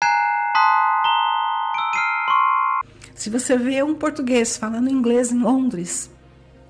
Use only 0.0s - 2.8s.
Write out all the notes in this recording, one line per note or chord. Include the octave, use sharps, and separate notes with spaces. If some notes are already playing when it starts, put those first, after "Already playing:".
G#5 A#5 F#6 G#6 C7 E7
A5 C6 D#6 F#6 B6
A#5 G7
E6 D7
F6 C7 D#7
C6 C#6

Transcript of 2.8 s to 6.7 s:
Se você vê um português falando inglês em Londres,